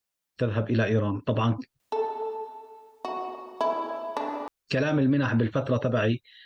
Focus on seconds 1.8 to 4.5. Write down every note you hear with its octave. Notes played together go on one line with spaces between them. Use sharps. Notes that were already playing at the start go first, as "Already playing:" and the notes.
A4
F#4
E4
D4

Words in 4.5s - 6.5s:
كلام المنح بالفترة تبعي